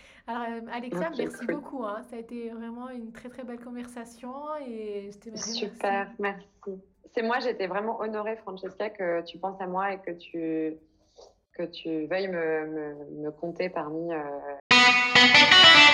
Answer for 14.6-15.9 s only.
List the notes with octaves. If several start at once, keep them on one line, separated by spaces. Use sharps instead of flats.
B3
B3
D4
F#4
E4
D4